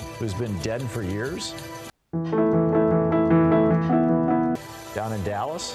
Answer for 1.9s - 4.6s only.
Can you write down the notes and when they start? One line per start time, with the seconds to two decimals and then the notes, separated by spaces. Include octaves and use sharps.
2.13 E3
2.32 A3
2.38 E4
2.53 E3
2.72 A3 E4
2.91 E3
3.11 A3 E4
3.30 E3
3.51 A3 E4
3.70 E3
3.90 B3 E4
4.09 E3
4.28 B3 E4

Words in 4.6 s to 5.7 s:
down in Dallas.